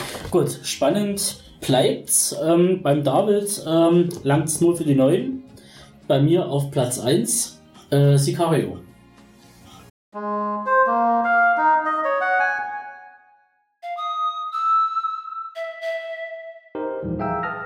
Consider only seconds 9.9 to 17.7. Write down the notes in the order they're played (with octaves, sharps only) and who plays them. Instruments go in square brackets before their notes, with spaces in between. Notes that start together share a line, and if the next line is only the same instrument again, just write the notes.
[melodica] G#3
C5
A#3
F5
D#4
D#5
C#5
F#5
G#5
[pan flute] F5
D#6
E6
E5
E5
[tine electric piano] D#4 G4 A#4 C5
D#2 A#2 E3 F3 G3
G#4 E5 F5 G5 A#5 E6
B4 A5 D#6 F6 A#6